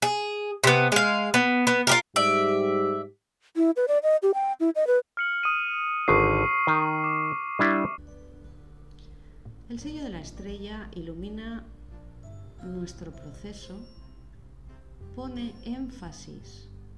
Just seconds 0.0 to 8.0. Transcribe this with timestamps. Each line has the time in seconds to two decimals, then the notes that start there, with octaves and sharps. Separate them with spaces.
0.02 G#4
0.64 C3 B3
0.92 G#3 F5
1.34 B3
1.67 B3
1.87 F4 G4 A#4
2.16 G#2 G3 G4 D5 E5
3.56 E4
3.76 B4
3.88 D5
4.03 D#5
4.23 G4
4.34 G5
4.60 E4
4.75 D#5
4.87 B4
5.17 F6 C#7 F#7
5.43 D#6 D#7
6.08 G#1 D3 C#6 D#6 C7
6.67 D#3
7.04 D6
7.59 G3 D4 E4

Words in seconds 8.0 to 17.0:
El sello de la estrella ilumina nuestro proceso, pone énfasis